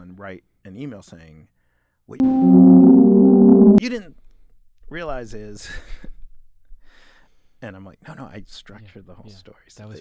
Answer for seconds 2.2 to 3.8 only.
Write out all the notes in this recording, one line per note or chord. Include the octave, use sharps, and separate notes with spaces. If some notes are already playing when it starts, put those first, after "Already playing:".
Already playing: C4
F#3
G3 A#3
C4
B3
A#3
A3
G#3